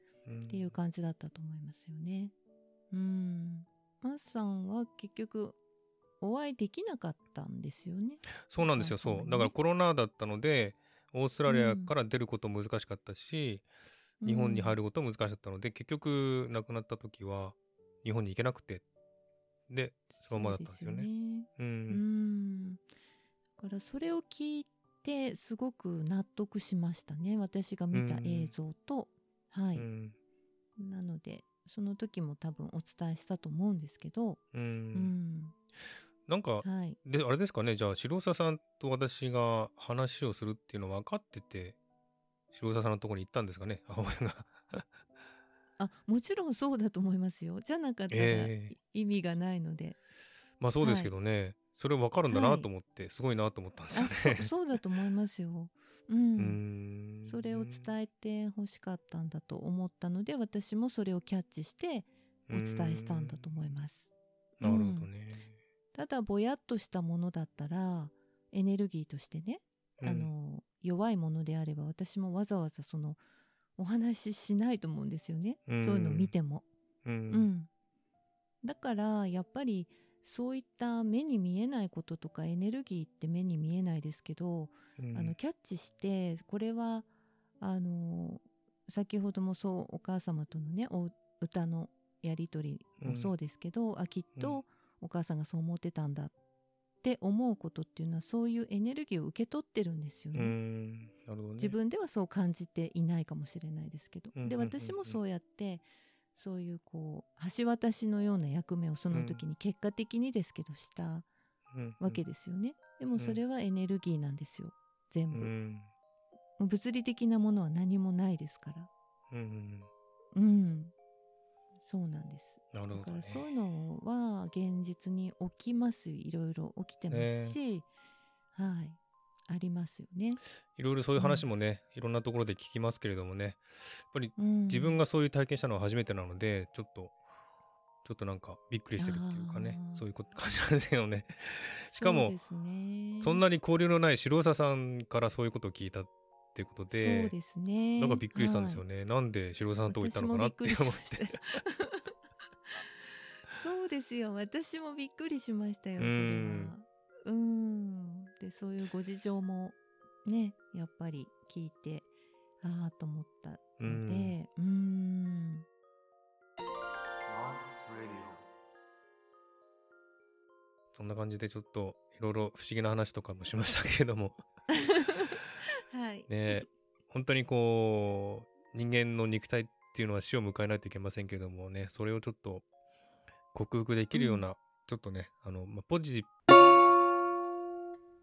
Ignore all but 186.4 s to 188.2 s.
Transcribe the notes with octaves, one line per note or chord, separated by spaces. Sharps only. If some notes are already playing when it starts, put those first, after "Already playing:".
F4 C#5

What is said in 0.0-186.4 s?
うんっていう感じだったと思いますよね。うん。マスさんは結局お会いできなかったんですよね。そうなんですよ、そう。だからコロナだったので、オーストラリアから出ること難しかったし、日本に入る。ることも難しかったので、結局亡くなった時は日本に行けなくて、で、そのままだったんですよね。そうですう。うんん。だからそれを聞いてすごく納得しましたね。私が見た映像と。はい。うん。なのでその時も多分お伝えしたと思うんですけど。う。うんん。なんか、はい。で、あれですかね、じゃあ、白沢さんと私が話をするっていうの分かってて、白沢さんのところに行ったんですかね、母親が。あもちろんそうだと思いますよ。じゃなかったらええ意味がないので。まあそうですけどね、それ分かるんだなと思って、すごいなと思ったんですよあそね。そうだと思いますよ。う、うんん。それを伝えて欲しかったんだと思ったので私もそれをキャッチしてお伝えしたんだと思います。なるほどうんね。ただぼやっとしたものだったらエネルギーとしてね、うんあの弱いものであれば私もわざわざそのお話ししないと思うんですよね、うんそういうのを見ても。う。うんん、だからやっぱりそういった目に見えないこととかエネルギーって目に見えないですけど、うん。あのキャッチしてこれはあの先ほどもそうお母様とのねお歌のやり取りもそうですけど、あきっうん。とお母さんがそう思ってたんだって思うことっていうのはそういうエネルギーを受け取ってるんですようね。ね。自分ではそう感じていないかもしれないですけど、でうんうんうんうん。私もそうやってそういうこう橋渡しのような役目をその時に結果的にですけどしたうんわけですよね。でもそれはエネルギーなんですよ全部。物理的なものは何もないですから。うん。うん。そうなんです。なるほどね。だからそういうのは現実に起きます。いろいろ起きてますし、はい。ありますよね。いろいろそういう話もね、いろんなところで聞きますけれどもね、やっぱりうん、自分がそういう体験したのは初めてなので、ちょっと、ちょっとなんかびっくりしてるっていうかねそういうこと感じなんですけどね。しかもそね、そんなに交流のない白佐さんからそういうことを聞いたっていうことそうで、ですね。なんかびっくりしたんですよね。ね。なんで白佐さんのとこ行ったのかなって思っ私もびっくりし。そうですよ。私もびっくりしましたよ。うそれんは。うん。で、そういうご事情もね、やっぱり聞いて、ああと思ったので、うん。そんな感じでちょっといろいろ不思議な話とかもしましたけれども、はい。ね、本当にこう、人間の肉体っていうのは死を迎えないといけませんけれどもね、それをちょっと克服できるような、ちょっとね、あの、まあ、ポジ